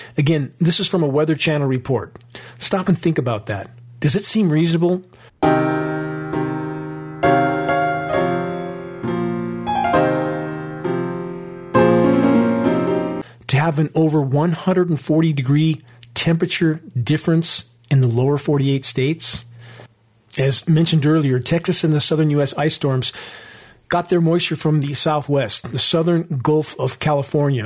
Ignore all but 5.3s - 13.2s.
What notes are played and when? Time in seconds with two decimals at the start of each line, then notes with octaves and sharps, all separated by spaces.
5.43 C3 D#3 D#5 G5
6.33 C3 D#3
7.23 C3 D#3 C#5 F5
7.68 C#5 F5
8.09 D#5
8.13 C3 F3 C#5 F5
9.03 A#2 F3
9.67 G#5
9.75 G5
9.84 F5
9.93 C3 D#3 C5 D#5
10.84 C3 F3
11.74 A#2 F3 G#4 C5
12.04 C#4
12.13 C4
12.23 A#3 C#4
12.34 A#3 C#4
12.64 C3 F3 C4 D#4
12.87 D#4 G4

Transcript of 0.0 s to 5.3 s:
Again, this is from a Weather Channel report. Stop and think about that. Does it seem reasonable